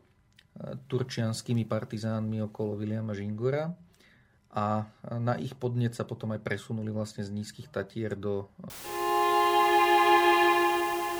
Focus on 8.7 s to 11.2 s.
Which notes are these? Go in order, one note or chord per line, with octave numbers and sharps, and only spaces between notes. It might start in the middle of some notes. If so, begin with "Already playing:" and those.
F4 G#4